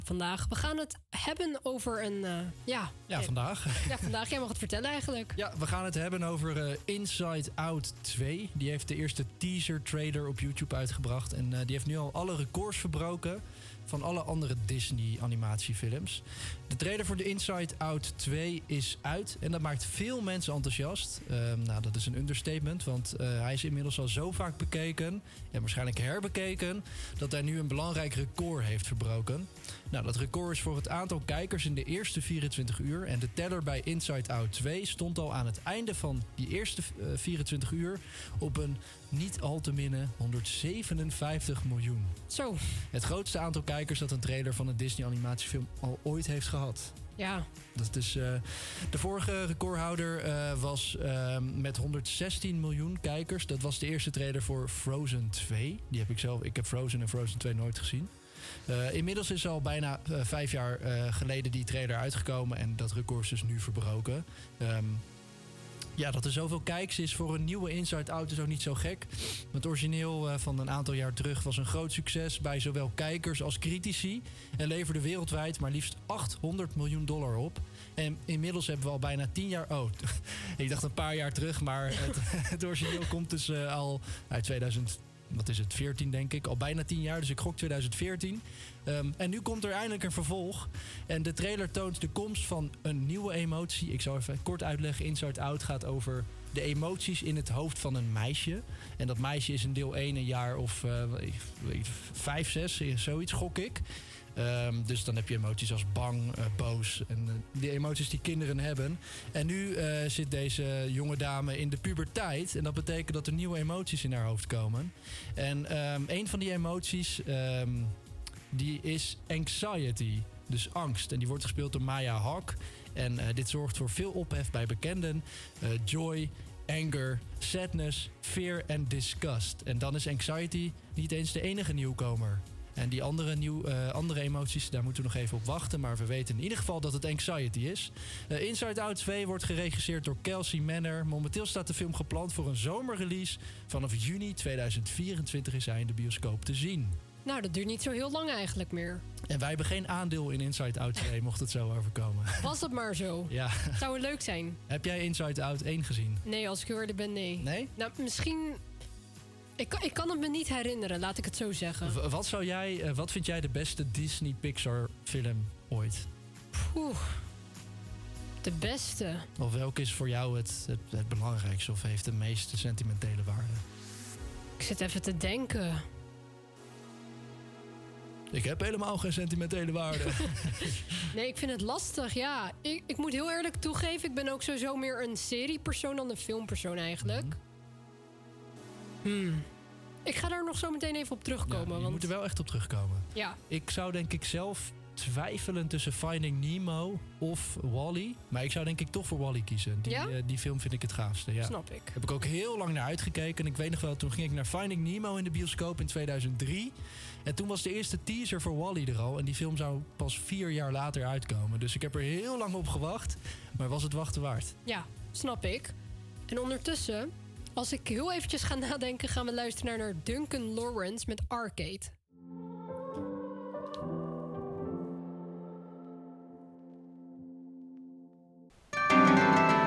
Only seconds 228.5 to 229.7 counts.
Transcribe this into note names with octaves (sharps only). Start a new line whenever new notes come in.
D5 G5
F#3 G3 C4 D4 D#4 G4
E3 C#4
A4 B4 C5
C5 E5
A3 E4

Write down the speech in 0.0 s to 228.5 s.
vandaag, we gaan het hebben over een, eh, ja... Ja, vandaag. Ja, vandaag. Jij mag het vertellen eigenlijk. Ja, we gaan het hebben over eh, Inside Out 2. Die heeft de eerste teaser trailer op YouTube uitgebracht. En eh, die heeft nu al alle records verbroken van alle andere Disney animatiefilms. De trailer voor de Inside Out 2 is uit en dat maakt veel mensen enthousiast. Ehm, nou, dat is een understatement, want eh, hij is inmiddels al zo vaak bekeken en waarschijnlijk herbekeken dat hij nu een belangrijk record heeft verbroken. Nou, dat record is voor het aantal kijkers in de eerste 24 uur en de teller bij Inside Out 2 stond al aan het einde van die eerste eh, 24 uur op een niet al te minne 157 miljoen. Zo. Het grootste aantal kijkers dat een trailer van een Disney animatiefilm al ooit heeft gehad. Ja. Dat is, eh, de vorige recordhouder eh, was eh, met 116 miljoen kijkers. Dat was de eerste trailer voor Frozen 2. Die heb ik zelf. Ik heb Frozen en Frozen 2 nooit gezien. Eh, inmiddels is al bijna vijf jaar geleden die trailer uitgekomen. En dat record is dus nu verbroken. Ehm, ja, dat er zoveel kijks is voor een nieuwe Inside Out is ook niet zo gek. Het origineel eh, van een aantal jaar terug was een groot succes bij zowel kijkers als critici. En leverde wereldwijd maar liefst 800 miljoen dollar op. En inmiddels hebben we al bijna 10 jaar. Oh, ik dacht een paar jaar terug, maar het, origineel komt dus eh, al uit 2000 wat is het, 14 denk ik, al bijna 10 jaar. Dus ik gok 2014. Ehm, en nu komt er eindelijk een vervolg. En de trailer toont de komst van een nieuwe emotie. Ik zal even kort uitleggen. Inside Out gaat over de emoties in het hoofd van een meisje. En dat meisje is in deel 1 een jaar of ik, 5, 6, zoiets gok ik. Ehm, dus dan heb je emoties als bang, eh, boos en eh, die emoties die kinderen hebben. En nu eh, zit deze jonge dame in de puberteit. En dat betekent dat er nieuwe emoties in haar hoofd komen. En ehm, een van die emoties ehm, die is anxiety. Dus angst. En die wordt gespeeld door Maya Hawk. En dit zorgt voor veel ophef bij bekenden. Joy, anger, sadness, fear en disgust. En dan is anxiety niet eens de enige nieuwkomer. En die andere, nieuw, eh, andere emoties, daar moeten we nog even op wachten. Maar we weten in ieder geval dat het anxiety is. Eh, Inside Out 2 wordt geregisseerd door Kelsey Manor. Momenteel staat de film gepland voor een zomerrelease. Vanaf juni 2024 is hij in de bioscoop te zien. Nou, dat duurt niet zo heel lang eigenlijk meer. En wij hebben geen aandeel in Inside Out 2, mocht het zo overkomen. Was dat maar zo. Ja. Zou het leuk zijn? Heb jij Inside Out 1 gezien? Nee, als ik eerlijk ben, nee. Nee? Nou, misschien... Ik, kan- ik kan het me niet herinneren, laat ik het zo zeggen. W- Wat, zou jij, eh, wat vind jij de beste Disney Pixar film ooit? Poeh. De beste. Of welke is voor jou het, het, het belangrijkste of heeft de meeste sentimentele waarde? Ik zit even te denken. Ik heb helemaal geen sentimentele waarde. Nee, ik vind het lastig, ja. Ik, ik moet heel eerlijk toegeven, ik ben ook sowieso meer een seriepersoon dan een filmpersoon eigenlijk. Hmm. Ik ga daar nog zo meteen even op terugkomen. Je want moet er wel echt op terugkomen. ja, Ik zou denk ik zelf twijfelen tussen Finding Nemo of Wally. Maar ik zou denk ik toch voor Wally kiezen. Die, Ja? eh, die film vind ik het gaafste. Ja. snap ik. Heb ik ook heel lang naar uitgekeken. En ik weet nog wel, toen ging ik naar Finding Nemo in de bioscoop in 2003. En toen was de eerste teaser voor Wally er al. En die film zou pas vier jaar later uitkomen. Dus ik heb er heel lang op gewacht. Maar was het wachten waard? Ja, snap ik. En ondertussen, als ik heel eventjes ga nadenken... gaan we luisteren naar Duncan Lawrence met Arcade.